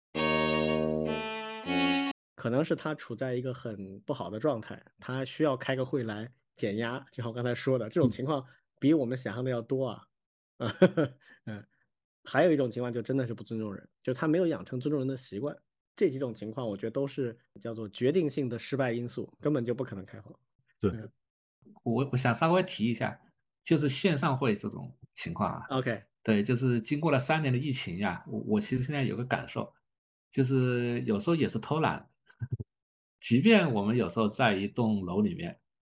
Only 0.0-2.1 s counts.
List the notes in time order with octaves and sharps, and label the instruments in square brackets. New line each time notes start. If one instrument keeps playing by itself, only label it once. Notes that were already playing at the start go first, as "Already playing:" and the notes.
[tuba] D#2 [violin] D#4 C#5
[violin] A3
[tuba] F2 [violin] C#4 F#4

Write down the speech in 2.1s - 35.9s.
可能是他处在一个很不好的状态，他需要开个会来减压。就像我刚才说的，这种情况比我们想象的要多啊。啊，嗯，还有一种情况就真的是不尊重人，就他没有养成尊重人的习惯。这几种情况，我觉得都是叫做决定性的失败因素，根本就不可能开好。对，我我想稍微提一下，就是线上会这种情况啊。OK，对，就是经过了三年的疫情呀，我我其实现在有个感受，就是有时候也是偷懒。即便我们有时候在一栋楼里面，